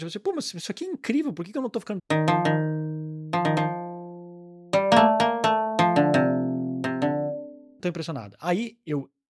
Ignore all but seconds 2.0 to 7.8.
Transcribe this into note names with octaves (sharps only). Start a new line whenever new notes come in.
D#3
F3
D#3
F3
D#3
F3
G3
A3 A#3
A#3
A3
F3
D3
C3
C3
D3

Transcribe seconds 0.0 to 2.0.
Eu pensei, pô, mas isso aqui é incrível, por que, que eu não tô ficando